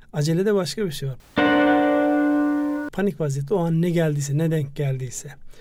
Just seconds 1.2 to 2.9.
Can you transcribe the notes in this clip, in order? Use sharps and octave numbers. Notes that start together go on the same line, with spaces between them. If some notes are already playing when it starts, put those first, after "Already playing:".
D4 A#4 C5 F#5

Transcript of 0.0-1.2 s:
Acelede başka bir şey var.